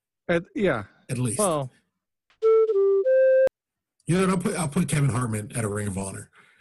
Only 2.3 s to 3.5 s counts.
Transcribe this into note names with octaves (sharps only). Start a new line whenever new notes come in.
A4
A4
G4
C5